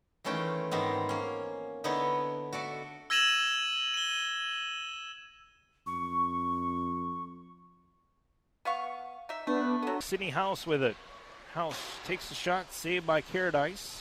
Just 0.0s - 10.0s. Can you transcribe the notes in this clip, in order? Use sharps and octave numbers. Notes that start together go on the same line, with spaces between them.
D#3 E3 A3 C#4 F4 G5
G#2 D#3 B3 C4
A#3 C#4
D3 B3 D#4 E4 B4 C#5
F#4 A4 D5 E5
E6 G#6 A#6 D#7 E7 F#7
D#7 G7
F2 C#6
B3 F5 C#6
D#4 E5
A3 B3 D4 B4
F#3 B3 A4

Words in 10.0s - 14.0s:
Sydney House with it. House takes the shot, saved by Caradice.